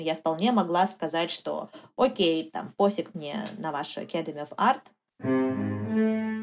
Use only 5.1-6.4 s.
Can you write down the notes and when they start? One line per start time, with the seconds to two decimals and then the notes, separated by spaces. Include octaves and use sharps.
5.22 C3
5.57 G#2
5.88 A3